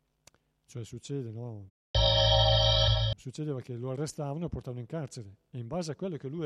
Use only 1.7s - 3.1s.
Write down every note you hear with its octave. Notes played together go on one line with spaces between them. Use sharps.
A1 A2 C#5 D#5 G5 A#5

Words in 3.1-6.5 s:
Succedeva che lo arrestavano e portavano in carcere e in base a quello che lui